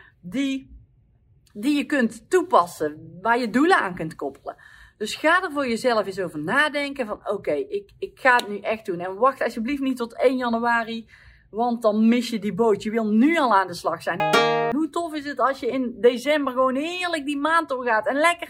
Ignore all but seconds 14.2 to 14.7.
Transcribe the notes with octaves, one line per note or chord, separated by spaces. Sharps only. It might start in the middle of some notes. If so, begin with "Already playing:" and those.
Already playing: D#3 G#4
A#3 A#4